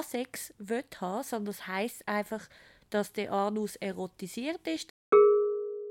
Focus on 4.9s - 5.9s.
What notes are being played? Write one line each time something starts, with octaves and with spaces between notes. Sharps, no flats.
G#4 A#4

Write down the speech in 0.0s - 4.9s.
Sex will haben, sondern das heißt einfach, dass der Anus erotisiert ist,